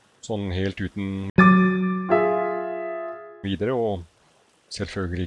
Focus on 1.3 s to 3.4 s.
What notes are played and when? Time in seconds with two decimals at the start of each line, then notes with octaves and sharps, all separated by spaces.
1.38 F#3 D6 A6 D#7
2.09 F4 G#4 E5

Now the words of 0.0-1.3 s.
sånn helt uten